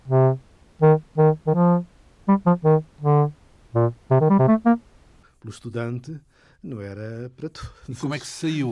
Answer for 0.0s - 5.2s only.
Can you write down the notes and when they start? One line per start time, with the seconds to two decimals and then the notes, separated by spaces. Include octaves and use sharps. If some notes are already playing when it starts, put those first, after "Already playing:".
0.08 C3
0.82 D#3
1.18 D#3
1.47 D#3
1.54 F3
2.28 G3
2.46 F3
2.64 D#3
3.01 D3
3.75 A#2
4.11 C3
4.20 D#3
4.30 G3
4.39 C3
4.48 A3
4.66 A#3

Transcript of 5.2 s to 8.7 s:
pelo estudante, não era para todos. E como é que se saiu?